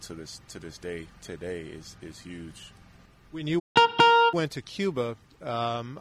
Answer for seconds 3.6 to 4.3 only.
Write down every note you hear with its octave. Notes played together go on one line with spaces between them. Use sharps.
A#4
A#4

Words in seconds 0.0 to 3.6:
to this to this day today is is huge. When you